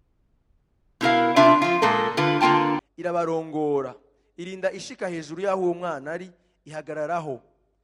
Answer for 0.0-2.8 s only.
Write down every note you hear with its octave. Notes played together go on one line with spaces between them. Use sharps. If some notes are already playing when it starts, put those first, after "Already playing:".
B2 E4 A#4 F5
C3 D4 F4 E5
F3 F4
A#2 G#3 A4 A#4
D3 F4 B4
D3 A#3 F4 G5 A5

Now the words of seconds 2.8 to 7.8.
irabarongora. Irinda ishika hejuru y'aho uwo mwana ari ihagararaho.